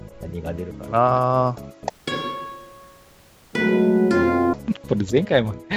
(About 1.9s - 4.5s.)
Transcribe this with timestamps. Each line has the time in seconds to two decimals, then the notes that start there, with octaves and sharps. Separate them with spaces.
2.07 C#5
3.55 F#3 G#3 A3 B4
4.11 F2 B2 C4 F4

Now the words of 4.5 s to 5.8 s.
これ前回も